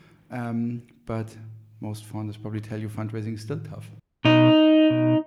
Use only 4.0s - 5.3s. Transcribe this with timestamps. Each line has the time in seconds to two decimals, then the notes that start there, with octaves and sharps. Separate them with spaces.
4.25 B2 D#4
4.90 B2